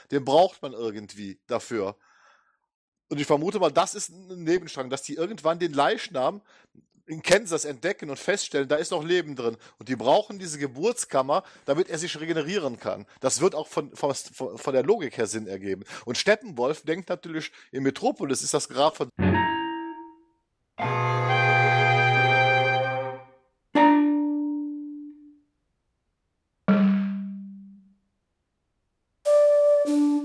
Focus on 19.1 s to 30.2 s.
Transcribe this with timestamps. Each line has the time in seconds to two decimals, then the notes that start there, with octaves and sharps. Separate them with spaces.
19.19 F#2 A2 C#3 F#3 D4 G#4
19.33 E4 A#5
20.80 B2 G#4 F5 A5
21.30 G5
22.17 C3
23.75 D4 D5 A#5
26.68 G3
29.26 D5
29.86 D4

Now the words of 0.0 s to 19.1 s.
Den braucht man irgendwie dafür. Und ich vermute mal, das ist ein Nebenstrang, dass die irgendwann den Leichnam in Kansas entdecken und feststellen, da ist noch Leben drin. Und die brauchen diese Geburtskammer, damit er sich regenerieren kann. Das wird auch von, von, von der Logik her Sinn ergeben. Und Steppenwolf denkt natürlich, in Metropolis ist das Grab von